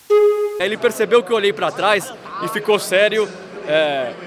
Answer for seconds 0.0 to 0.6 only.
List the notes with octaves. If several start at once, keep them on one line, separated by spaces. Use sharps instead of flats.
G#4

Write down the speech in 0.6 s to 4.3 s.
Aí ele percebeu que eu olhei para trás e ficou sério, é,